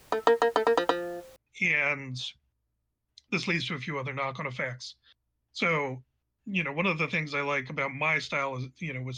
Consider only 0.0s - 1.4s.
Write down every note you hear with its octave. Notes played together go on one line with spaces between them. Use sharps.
A3
A#3
A#3
A3
A#3
F3
F3